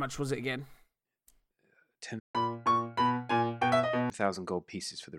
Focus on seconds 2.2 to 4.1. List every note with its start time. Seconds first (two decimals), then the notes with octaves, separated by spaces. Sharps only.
2.35 A#2 B5
2.66 A#2 C#6
2.97 B2 B5
3.29 A#2 G#5
3.61 B2 G5
3.72 E5
3.83 D#5
3.93 B2